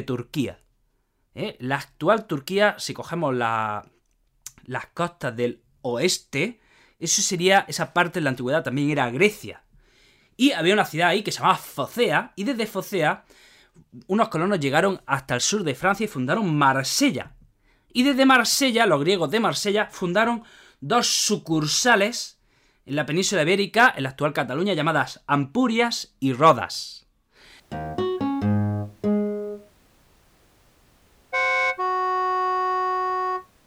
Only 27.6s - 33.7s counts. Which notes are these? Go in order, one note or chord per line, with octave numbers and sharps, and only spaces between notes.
D#2
F#4
C#4
G#2
G#3
C5 F#5
F#4